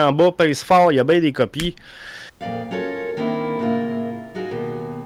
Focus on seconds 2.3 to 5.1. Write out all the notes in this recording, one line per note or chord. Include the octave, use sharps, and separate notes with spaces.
F2 A#2 C#3 D5 F5
C#4 F4 F#4 A4 A#4 C#5
D#3 A#3 C4 D4 E4
A2 C#3 A#3 E4 F4 A#4
D#4 F4 F#4 G#4 A#4
D#2 B2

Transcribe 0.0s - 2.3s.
en bas, pèse fort, il y a bien des copies.